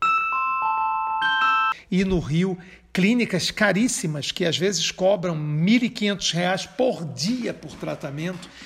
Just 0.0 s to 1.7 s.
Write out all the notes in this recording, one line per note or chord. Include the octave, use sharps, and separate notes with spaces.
E6 E7
E6
C6
C6
A5
A5
C6
A5
C6 G6 G7
A5 E6 E7
G6